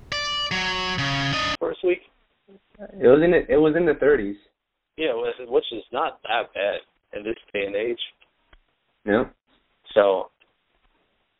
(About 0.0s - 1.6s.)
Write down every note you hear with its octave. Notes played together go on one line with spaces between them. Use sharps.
D5
F#3
C#3
D4 D#5